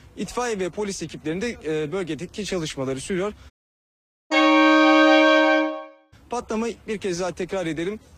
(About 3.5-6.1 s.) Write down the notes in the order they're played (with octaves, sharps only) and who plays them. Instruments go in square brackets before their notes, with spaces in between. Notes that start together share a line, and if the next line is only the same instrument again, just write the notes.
[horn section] D#4 C#5 G5